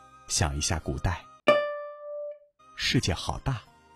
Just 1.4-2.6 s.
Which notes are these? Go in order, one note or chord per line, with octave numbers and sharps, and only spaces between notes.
D5